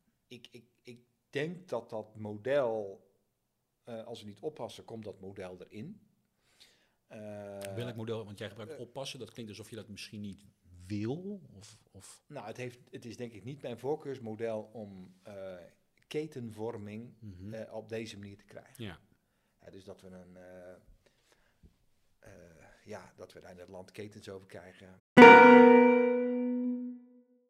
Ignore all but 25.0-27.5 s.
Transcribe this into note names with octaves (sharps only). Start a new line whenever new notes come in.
B3 A#4